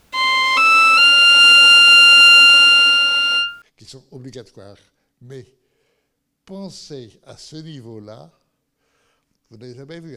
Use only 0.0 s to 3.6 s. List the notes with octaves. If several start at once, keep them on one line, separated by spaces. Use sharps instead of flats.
C6
E6
F6